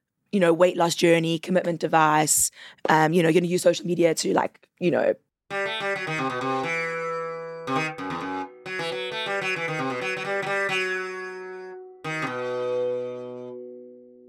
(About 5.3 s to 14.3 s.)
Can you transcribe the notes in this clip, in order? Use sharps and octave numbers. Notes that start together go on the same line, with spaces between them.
G3
A3
G3
F#3
D#3
C3
B2
C3
E3
C3
D#3
F#2
E2
F#2
F#3
E3
F#3
A3
G3
F#3
E3
D#3
C3
B2
F#3
F#3
G3
F#3
G3
F#3
D#3
C3
B2